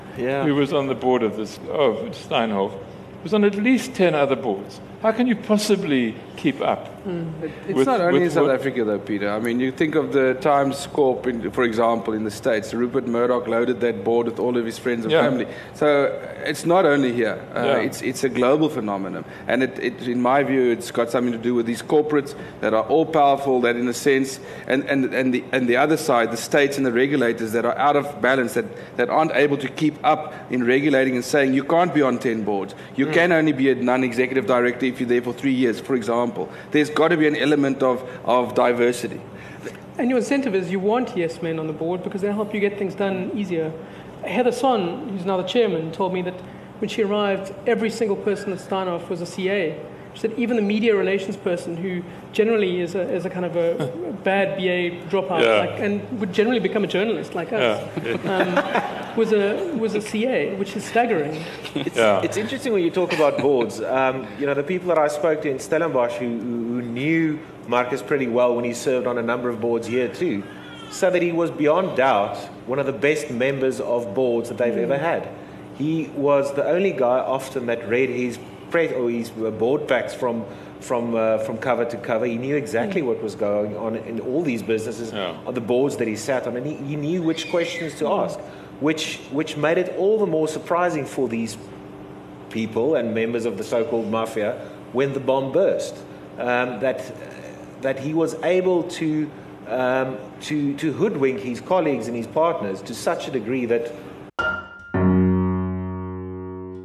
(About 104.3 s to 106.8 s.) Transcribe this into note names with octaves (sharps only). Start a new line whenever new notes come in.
F6
F#2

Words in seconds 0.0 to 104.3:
Yeah. who was on the board of this of Steinhoff, was on at least ten other boards. How can you possibly keep up? It's with- not only in South what- Africa, though, Peter. I mean, you think of the Times Corp, in, for example, in the States. Rupert Murdoch loaded that board with all of his friends and Yeah. family. So it's not only here. Uh, Yeah. It's it's a global phenomenon, and it, it, in my view, it's got something to do with these corporates that are all powerful. That, in a sense, and and and the and the other side, the states and the regulators that are out of balance, that that aren't able to keep up in regulating and saying you can't be on ten boards. You can only be a non-executive director if you're there for three years, for example. There's got to be an element of, of diversity. And your incentive is you want yes men on the board because they help you get things done easier. Heather Sonn, who's now the chairman, told me that when she arrived, every single person at Steinhoff was a CA. She said even the media relations person, who generally is a, is a kind of a bad BA dropout Yeah. like, and would generally become a journalist like us, um, was, a, was a CA, which is staggering. It's, Yeah. it's interesting when you talk about boards. Um, you know, the people that I spoke to in Stellenbosch who, who, who knew Marcus pretty well when he served on a number of boards here too, so that he was beyond doubt one of the best members of boards that they've ever had. He was the only guy often that read his press or his board packs from from uh, from cover to cover. He knew exactly what was going on in all these businesses Yeah. on the boards that he sat on, and he, he knew which questions to ask, which which made it all the more surprising for these people and members of the so-called mafia when the bomb burst. Um, that that he was able to um, to to hoodwink his colleagues and his partners to such a degree that